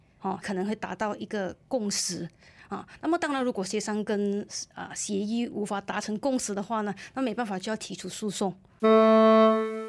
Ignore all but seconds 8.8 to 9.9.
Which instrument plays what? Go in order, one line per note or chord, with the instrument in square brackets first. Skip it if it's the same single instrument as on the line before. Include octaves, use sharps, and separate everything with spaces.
[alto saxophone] A3